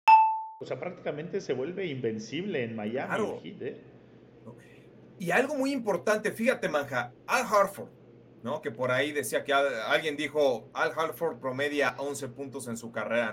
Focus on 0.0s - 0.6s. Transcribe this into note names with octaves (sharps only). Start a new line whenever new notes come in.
A5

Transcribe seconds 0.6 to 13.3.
O sea, prácticamente se vuelve invencible en Miami. ¿eh? Y algo muy importante, fíjate, Manja, Al Harford ¿no? Que por ahí decía que alguien dijo, Al Harford promedia 11 puntos en su carrera.